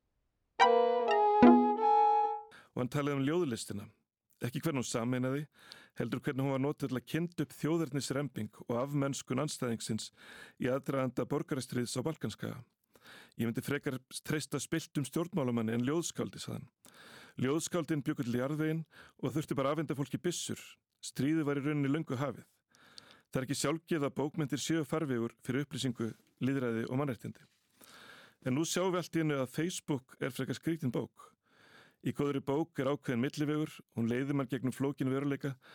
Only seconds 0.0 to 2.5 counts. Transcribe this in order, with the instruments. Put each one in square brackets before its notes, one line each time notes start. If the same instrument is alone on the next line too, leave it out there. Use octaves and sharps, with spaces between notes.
[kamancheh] A#3 B4 [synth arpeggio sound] A#4 G5 B5
[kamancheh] G#4 [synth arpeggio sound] E5 A#5
[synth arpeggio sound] B3 E4 F4
[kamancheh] A4 G#5